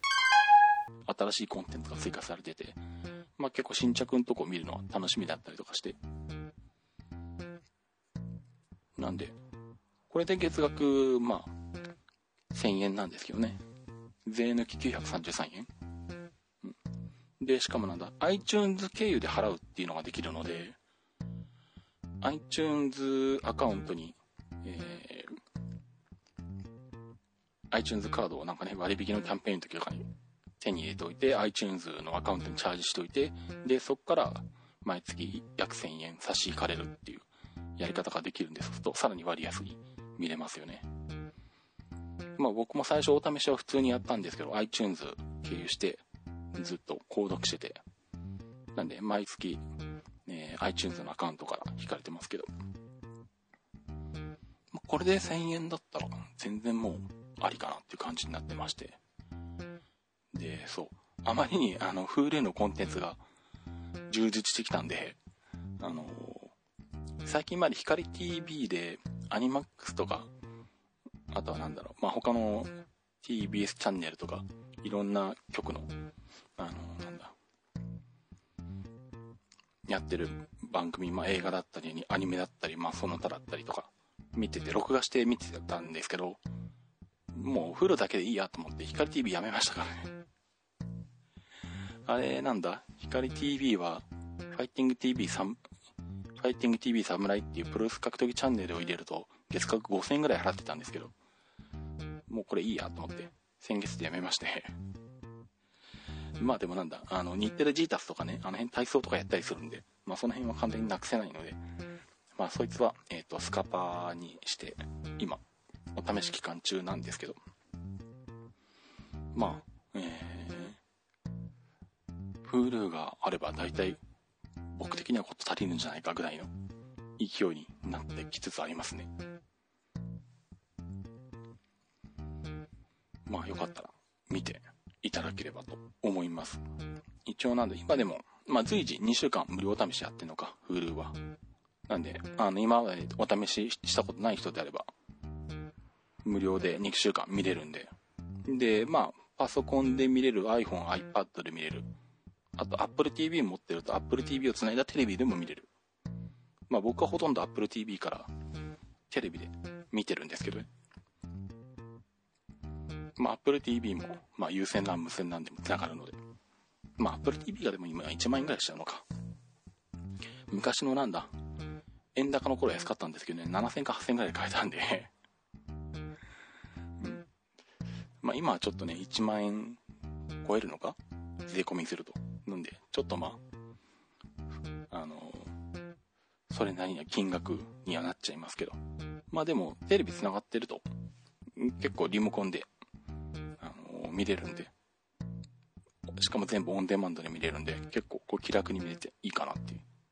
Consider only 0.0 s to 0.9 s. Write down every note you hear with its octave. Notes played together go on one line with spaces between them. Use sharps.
C#6
G6
C6
G6
G#5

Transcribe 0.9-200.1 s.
新しいコンテンツが追加されてて、まあ結構新着のとこ見るのは楽しみだったりとかして。なんで、これで月額、まあ、1000円なんですけどね。税抜き933円。うん。で、しかもなんだ、iTunes 経由で払うっていうのができるので、iTunes アカウントに、えー、iTunes カードをなんかね、割引のキャンペーンの時とかに 手に入れておいて、iTunes のアカウントにチャージしておいて、で、そこから 毎月約1000円差し引かれるっていう やり方ができるんです。と、さらに割安に見れますよね。まあ僕も最初お試しは普通にやったんですけど、iTunes 経由してずっと購読してて、なんで毎月、ね、iTunes のアカウントから引かれてますけど、これで1000円だったら全然もう ありかなっていう感じになってまして、で、そう。あまりに、あの、フーレのコンテンツが充実してきたんで、あの 最近まで光 TV でアニマックスとか、あとはなんだろう、まあ、他の TBS チャンネルとか、いろんな曲の、あのなんだ、やってる番組、まあ、映画だったり、アニメだったり、まあ、その他だったりとか、見てて、録画して見てたんですけど、もうフルだけでいいやと思って光 TV やめましたからね。あれなんだ？光 TV は、ファイティング TV サム、ファイティング TV サムライっていうプロレス格闘技チャンネルを入れると、月額5000円ぐらい払ってたんですけど、もうこれいいやと思って、先月でやめましてまあでもなんだ、あの、日テレジータスとかね、あの辺体操とかやったりするんで、まあその辺は完全になくせないので、まあそいつは、えっ、と、スカパーにして、今、お試し期間中なんですけど、まあ、えー、Hulu があれば大体、僕的にはこと足りるんじゃないかぐらいの勢いになってきつつありますね。まあよかったら見ていただければと思います。一応なんで今でも、まあ随時2週間無料試しやってんのか、Hulu は。なんで、あの今までお試ししたことない人であれば、無料で2週間見れるんで。で、まあ、パソコンで見れる iPhone、iPad で見れる。あと Apple TV 持ってると Apple TV を繋いだテレビでも見れる。まあ僕はほとんど Apple TV から テレビで見てるんですけどね。まあ Apple TV も、まあ有線 LAN 無線 LAN でも繋がるので。まあ Apple TV がでも今1万円ぐらいしちゃうのか。昔のなんだ。円高の頃安かったんですけどね、7000か8000ぐらいで買えたんで うん。まあ今はちょっとね、1万円 超えるのか？税込みすると。なんで、ちょっとまあ、あのそれなりには金額にはなっちゃいますけど。まあでも、テレビ繋がってると、結構リモコンで、あの見れるんで。しかも全部オンデマンドで見れるんで、結構こう気楽に見れていいかなっていう